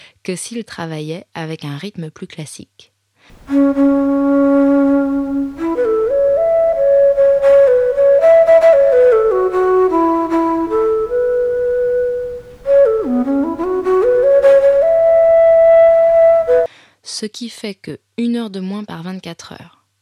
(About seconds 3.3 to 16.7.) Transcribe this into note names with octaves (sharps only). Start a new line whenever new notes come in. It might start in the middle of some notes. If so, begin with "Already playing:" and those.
C#4
C#4
E4
B4
A4
B4
C#5
E5
C#5
C#5
C#5
B4
C#5
E5
E5
E5
C#5
B4
A4
F#4
F#4
E4
E4
A4
B4
C#5
A4
B3
C#4
E4
E4
F#4
F#4
B4
C#5
C#5
C#5
E5
B4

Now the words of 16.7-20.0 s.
Ce qui fait que une heure de moins par 24 heures,